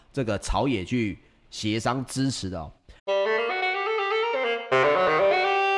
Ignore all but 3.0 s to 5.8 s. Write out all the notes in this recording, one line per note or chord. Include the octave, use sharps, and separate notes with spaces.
G3
A3
A#3
F#4
F#4
G4
A4
G4
A4
A#4
C4
A#3
C3
D3
F#3
D#3
G3
F#4
G4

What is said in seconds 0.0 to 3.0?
这个朝野去协商支持的哦。